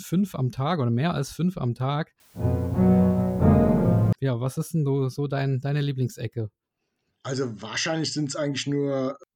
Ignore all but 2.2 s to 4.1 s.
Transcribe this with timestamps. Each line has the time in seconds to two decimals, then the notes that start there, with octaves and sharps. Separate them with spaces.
2.35 F2 B2
2.73 A#1 F#2 B2 F#3
3.38 F1 F2 D3 F#3 G#3 A#3
3.76 A1 B2 F3